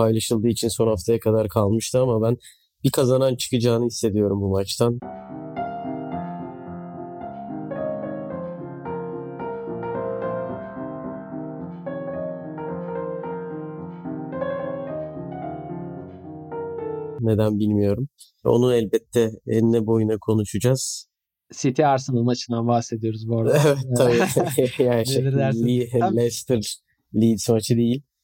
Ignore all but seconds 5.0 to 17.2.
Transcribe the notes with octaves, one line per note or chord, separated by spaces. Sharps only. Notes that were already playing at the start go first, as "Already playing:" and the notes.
C2 F#5
C3 D#3
C2 F5
C3 D#3
F2 F5
C3 F3
F2
C3 F3
C#2 F5
C3 D#3
C#5
C#2 D#5
C3 D#3 C#5
F2 C5
C#3 F3
F2 A#4
C#3 F3
C2 A#4
A#2 F3
A#4
C2 C5
A#2 F3 C5
C2
C3 D#3
C2
C3 D#3
F2
C3 D#3 C#5
C#5
F2 D#5
C3 D#3
A#4
F2 C5
A#4
D#3 C5
F2 A#4
D#3
F2
C3 D#3
F2 C5
C#5
C5
C3 D#3 C#5
D#2 D#5
C#3 F3
F#5
D#2 F5
C#3 F3
F#2
D#3
F#2 A#4
D#3 A4